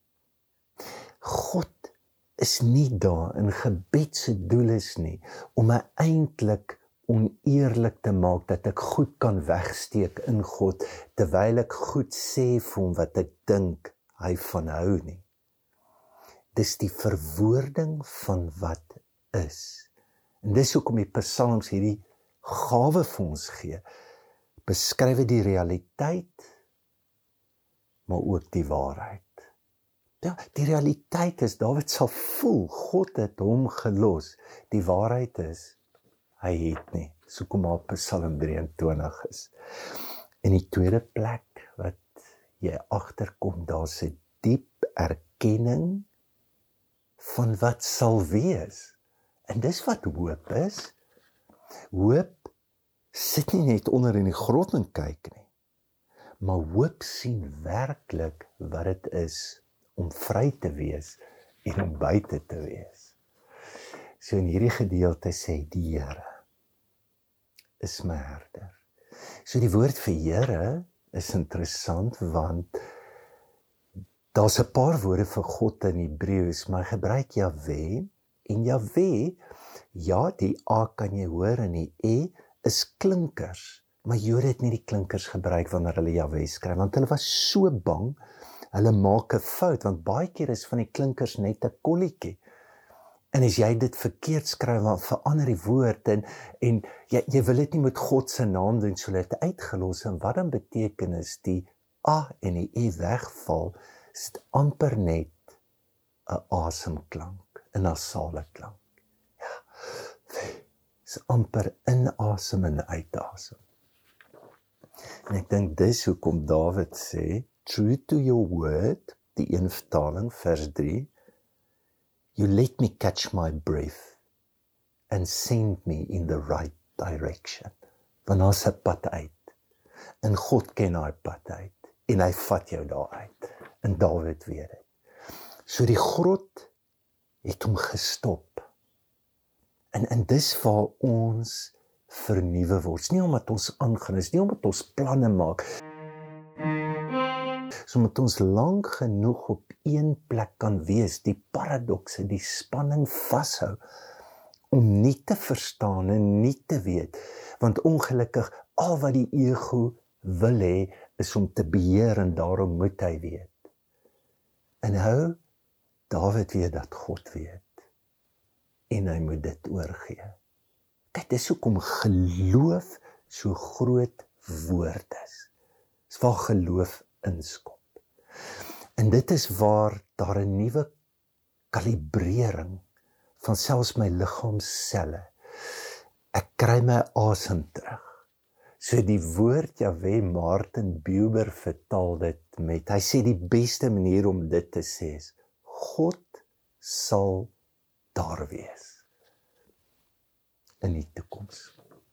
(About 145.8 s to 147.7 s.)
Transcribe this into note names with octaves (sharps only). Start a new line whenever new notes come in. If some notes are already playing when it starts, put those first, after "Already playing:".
Already playing: D#3
D#3
C4